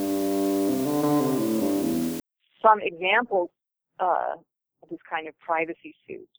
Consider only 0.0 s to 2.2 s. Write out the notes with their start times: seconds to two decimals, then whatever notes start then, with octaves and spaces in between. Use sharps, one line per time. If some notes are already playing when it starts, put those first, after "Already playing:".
Already playing: G2
0.69 C3
0.86 D3
1.03 D3
1.21 C3
1.38 A2
1.61 G2
1.83 E2